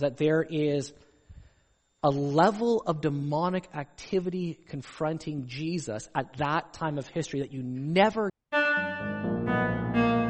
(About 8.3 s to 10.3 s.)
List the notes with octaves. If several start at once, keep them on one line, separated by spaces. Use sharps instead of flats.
D4
F#2
G#1 G#2
A#1 A#2
B1 B2 B3
A#3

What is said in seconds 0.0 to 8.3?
that there is a level of demonic activity confronting Jesus at that time of history that you never